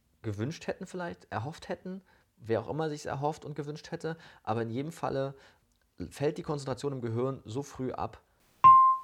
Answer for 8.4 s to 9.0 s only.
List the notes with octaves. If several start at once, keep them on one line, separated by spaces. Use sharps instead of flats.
C6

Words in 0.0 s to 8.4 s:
gewünscht hätten vielleicht, erhofft hätten, wer auch immer sich es erhofft und gewünscht hätte. Aber in jedem Falle fällt die Konzentration im Gehirn so früh ab,